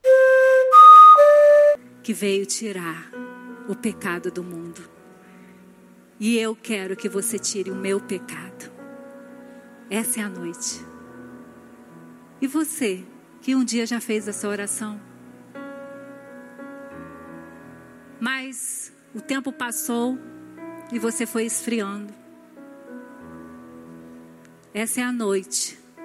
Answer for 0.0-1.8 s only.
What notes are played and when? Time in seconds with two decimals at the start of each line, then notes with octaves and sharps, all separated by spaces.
0.05 C5
0.72 D#6
1.17 D5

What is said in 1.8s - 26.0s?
que veio tirar o pecado do mundo. E eu quero que você tire o meu pecado. Essa é a noite. E você, que um dia já fez essa oração? Mas o tempo passou e você foi esfriando. Essa é a noite